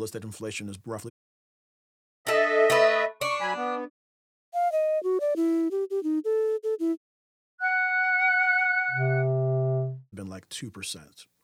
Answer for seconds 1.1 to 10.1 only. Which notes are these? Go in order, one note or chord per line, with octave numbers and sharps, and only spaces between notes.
D4 A4 D#5 E5
A3 B4
D4 C#6
F#3 G#5 B5
B3
F5
D#5
F#4
D5
E4
G4
G4
D#4
A4
A4
E4
F#5 F#6
C3